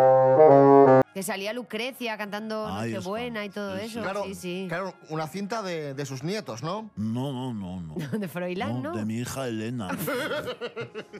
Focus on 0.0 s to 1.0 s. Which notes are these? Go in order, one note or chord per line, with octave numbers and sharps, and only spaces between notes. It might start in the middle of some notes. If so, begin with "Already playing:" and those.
Already playing: C3
D#3
C#3
C3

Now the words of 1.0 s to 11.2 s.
Que salía Lucrecia cantando Ahí Nochebuena y todo eso. Claro, Sí, sí. claro, una cinta de, de sus nietos, ¿no? No, no, no, no. De Froilán, ¿no? de mi hija Elena.